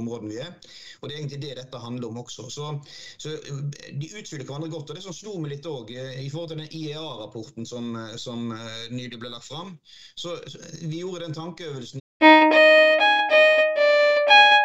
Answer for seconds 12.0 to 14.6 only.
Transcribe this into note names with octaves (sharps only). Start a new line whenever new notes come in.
D#4
D#5
G#5
D#5
D5
G#5